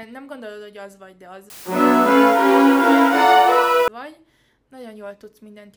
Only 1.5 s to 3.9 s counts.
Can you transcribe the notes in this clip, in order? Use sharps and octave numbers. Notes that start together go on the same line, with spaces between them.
F#3 B3 D4 E5
A3 C#4 A4 B4 F5
C#4 F4 G4 A#4 B4
C#4 E4 A#4 B4 F5
F4 A4 D5 F#5 A#5
B4 E5